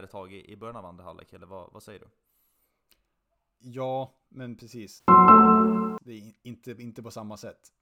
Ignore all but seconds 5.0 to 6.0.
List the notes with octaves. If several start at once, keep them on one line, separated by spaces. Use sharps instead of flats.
F#3 C6 E6
A3 C6 E6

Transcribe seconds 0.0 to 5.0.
ett tag i, i början av andra halvlek, eller vad, vad säger du? Ja, men precis.